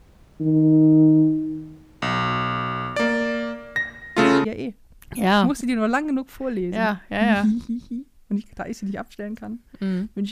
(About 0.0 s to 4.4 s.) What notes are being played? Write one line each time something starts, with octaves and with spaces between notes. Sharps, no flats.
D#3
B1
A#3 D5
A#6
C#3 A3 F4